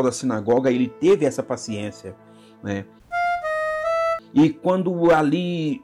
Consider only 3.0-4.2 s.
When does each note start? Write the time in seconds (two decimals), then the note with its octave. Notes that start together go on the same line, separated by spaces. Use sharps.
3.12 F5
3.43 D#5
3.84 E5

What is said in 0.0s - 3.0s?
da sinagoga, ele teve essa paciência. Né?